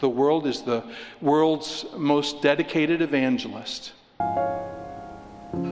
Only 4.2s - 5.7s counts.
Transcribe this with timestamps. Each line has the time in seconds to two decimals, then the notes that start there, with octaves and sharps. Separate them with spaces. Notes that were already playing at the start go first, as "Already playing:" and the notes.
Already playing: G#2 F3 F5 F#5 G#5
4.37 C#5 F5
5.53 C#3 F3